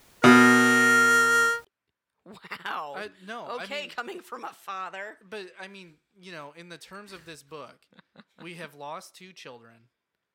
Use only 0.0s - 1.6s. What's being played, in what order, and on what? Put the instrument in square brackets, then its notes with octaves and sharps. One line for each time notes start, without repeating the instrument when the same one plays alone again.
[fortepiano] B2 [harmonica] A#4